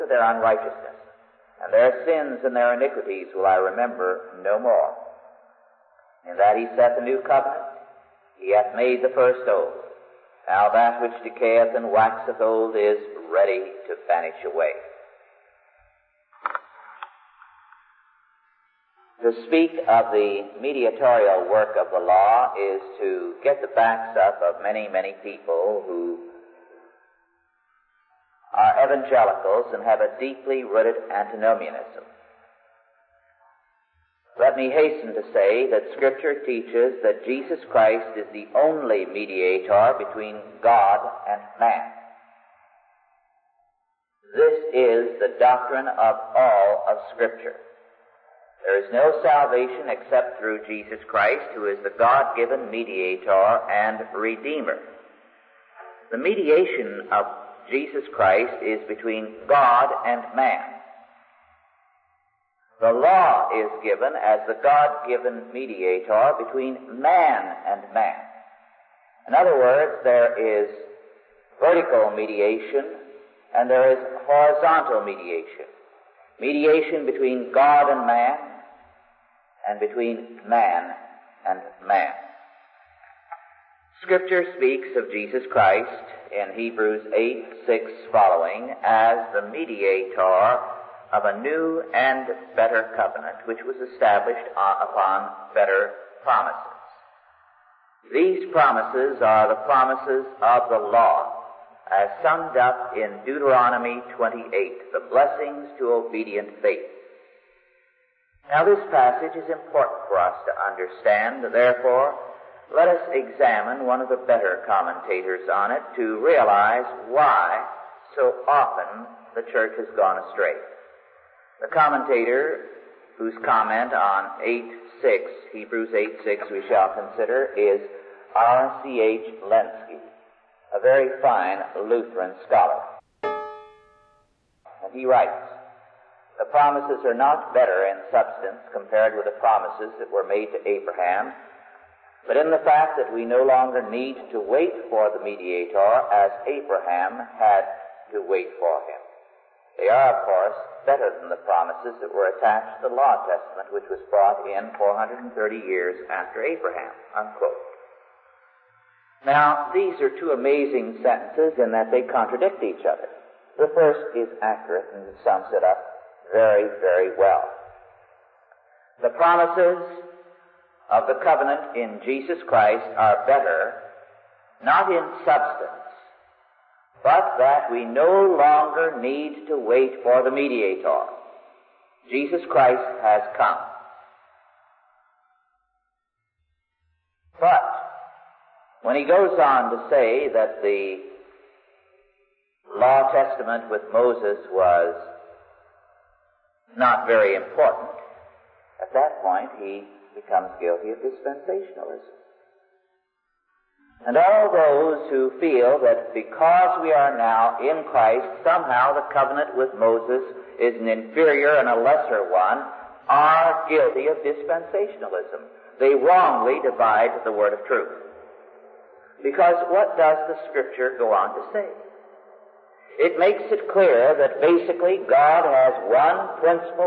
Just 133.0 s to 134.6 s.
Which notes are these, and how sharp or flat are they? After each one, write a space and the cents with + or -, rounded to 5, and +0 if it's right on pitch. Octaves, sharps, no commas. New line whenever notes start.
G#4 +45 D5 +25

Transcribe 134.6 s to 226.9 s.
And he writes, the promises are not better in substance compared with the promises that were made to Abraham, but in the fact that we no longer need to wait for the mediator as Abraham had to wait for him. They are, of course, better than the promises that were attached to the Law Testament, which was brought in 430 years after Abraham. Unquote. Now, these are two amazing sentences in that they contradict each other. The first is accurate and sums it up very, very well. The promises of the covenant in Jesus Christ are better, not in substance, but that we no longer need to wait for the mediator. Jesus Christ has come. But when he goes on to say that the Law Testament with Moses was not very important, at that point he becomes guilty of dispensationalism. And all those who feel that because we are now in Christ, somehow the covenant with Moses is an inferior and a lesser one, are guilty of dispensationalism. They wrongly divide the word of truth. Because what does the scripture go on to say? It makes it clear that basically God has one principle